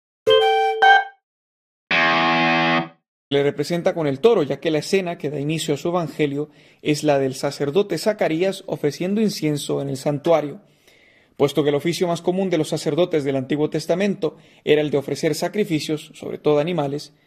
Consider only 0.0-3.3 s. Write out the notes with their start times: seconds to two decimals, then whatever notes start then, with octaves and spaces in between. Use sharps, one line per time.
0.27 A4 C5 G7
0.41 G5
0.82 F#5 G5
1.91 E2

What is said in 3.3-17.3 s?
le representa con el toro, ya que la escena que da inicio a su evangelio es la del sacerdote Zacarías ofreciendo incienso en el santuario. Puesto que el oficio más común de los sacerdotes del Antiguo Testamento era el de ofrecer sacrificios, sobre todo animales,